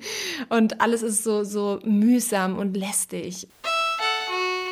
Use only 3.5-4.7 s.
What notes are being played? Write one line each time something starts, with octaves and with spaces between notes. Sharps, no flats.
E5
A4 F#5
F#4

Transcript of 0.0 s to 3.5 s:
und alles ist so, so mühsam und lästig.